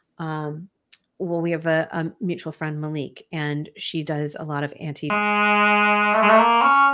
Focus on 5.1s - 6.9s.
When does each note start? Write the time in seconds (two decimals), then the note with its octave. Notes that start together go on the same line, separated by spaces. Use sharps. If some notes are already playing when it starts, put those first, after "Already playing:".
Already playing: G#3
6.14 A3
6.22 G#3
6.29 A3
6.38 A#3
6.62 C#4